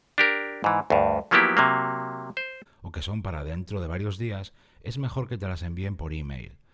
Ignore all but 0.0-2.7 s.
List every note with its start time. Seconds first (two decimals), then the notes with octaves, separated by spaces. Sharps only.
0.18 D4 G4 A#4
0.64 G#2 E3
0.90 D2 G2
1.31 F3 F#3 A#3 B3 E4 G4
1.57 C3 F#3 A#3
2.37 C5